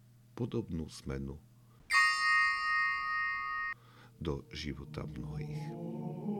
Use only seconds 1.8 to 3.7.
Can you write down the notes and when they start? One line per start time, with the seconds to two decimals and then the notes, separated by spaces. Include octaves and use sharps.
1.90 C#6 D#6 A#6 C7 D7